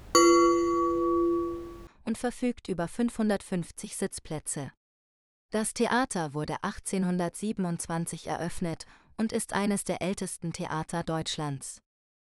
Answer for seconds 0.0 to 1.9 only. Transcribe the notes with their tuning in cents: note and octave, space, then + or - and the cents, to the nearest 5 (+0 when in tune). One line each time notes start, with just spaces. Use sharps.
F4 -35 B4 +0 C#6 +40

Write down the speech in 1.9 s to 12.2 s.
und verfügt über 550 Sitzplätze. Das Theater wurde 1827 eröffnet und ist eines der ältesten Theater Deutschlands.